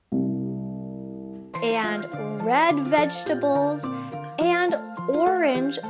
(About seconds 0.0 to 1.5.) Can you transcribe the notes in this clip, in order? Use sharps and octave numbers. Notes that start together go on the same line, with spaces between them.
C2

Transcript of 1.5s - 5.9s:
and red vegetables and orange